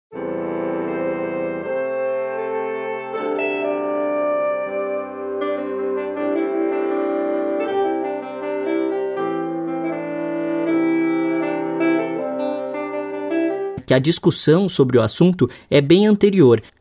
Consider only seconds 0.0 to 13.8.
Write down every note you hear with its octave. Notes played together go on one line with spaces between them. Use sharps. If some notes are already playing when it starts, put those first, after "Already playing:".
E2 C3 G3 C4 A4
C5
C3 A3 C4 C5
A4
D2 C3 G3 A4
E5
D5
G2 G3 C4
D4
C4
C4
D4
A2 G3 C4 D4
E4
E4
D4
D4
A4
C3 G3 C4 G4
E4
D4
C4
D4
E4
G4
A2 E3 C4 G4
C4
E4
D4
C3 E3 C4 E4
D4
E4
A4
C3 G3 C4
D4
C4
D4
D4
D4
E4
G4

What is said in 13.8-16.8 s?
que a discussão sobre o assunto é bem anterior